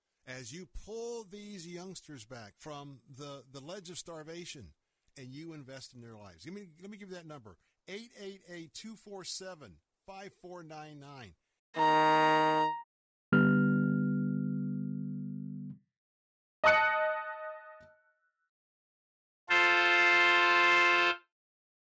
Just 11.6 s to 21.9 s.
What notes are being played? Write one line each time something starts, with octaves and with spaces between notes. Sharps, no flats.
D#3 A#5
D3 G3 B3 F6
D#5 A5 D#6 F#6 C#7
F4 A4 C5